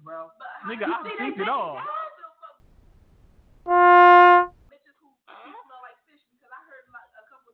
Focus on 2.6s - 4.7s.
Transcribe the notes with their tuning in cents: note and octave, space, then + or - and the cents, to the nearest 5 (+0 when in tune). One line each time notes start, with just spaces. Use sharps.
F4 +25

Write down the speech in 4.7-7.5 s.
bitches who, who smell like fish because I heard like a couple